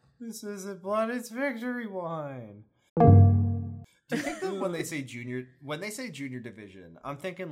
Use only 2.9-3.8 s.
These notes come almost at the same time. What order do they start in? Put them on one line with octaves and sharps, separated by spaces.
E3 A#3 C#3 G2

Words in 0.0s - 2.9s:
This isn't blood, it's victory wine.